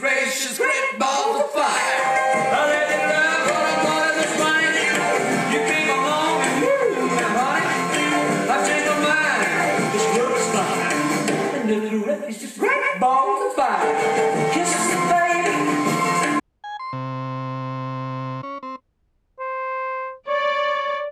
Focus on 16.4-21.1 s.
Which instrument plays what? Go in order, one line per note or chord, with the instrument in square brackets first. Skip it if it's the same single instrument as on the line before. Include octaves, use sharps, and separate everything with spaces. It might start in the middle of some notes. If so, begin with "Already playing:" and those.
[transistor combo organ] G#5
C6
C3
C#4
C4
[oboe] C5
[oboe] C#5 [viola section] D5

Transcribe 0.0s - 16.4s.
gracious, great balls of fire. I let it love what I wanted this morning. You came along, woo, honey. I've changed my mind. This world is mine. And the little is just great balls of fire. Kisses the baby.